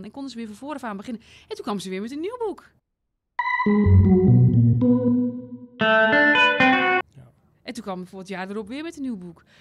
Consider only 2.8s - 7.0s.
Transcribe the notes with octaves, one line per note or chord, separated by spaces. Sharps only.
B5
G#3
F#2
F#3
B2
A#2
B3
A3
D4
B4
C4
F#4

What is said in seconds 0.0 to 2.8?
En konden ze weer van voren aan beginnen. En toen kwamen ze weer met een nieuw boek.